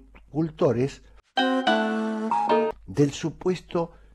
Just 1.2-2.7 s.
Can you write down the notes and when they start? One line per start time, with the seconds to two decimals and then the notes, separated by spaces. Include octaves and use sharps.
1.37 C4 F#4 G5
1.67 A3 D4 E4 F#5
2.31 G#5 A#5
2.49 A#3 D#4 A4 D#5 A#5